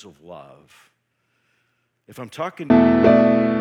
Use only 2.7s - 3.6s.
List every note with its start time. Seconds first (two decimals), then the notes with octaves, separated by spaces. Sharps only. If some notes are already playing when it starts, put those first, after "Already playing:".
Already playing: E2 B2 A3 E4 A4
3.03 B2 A3 E4 D5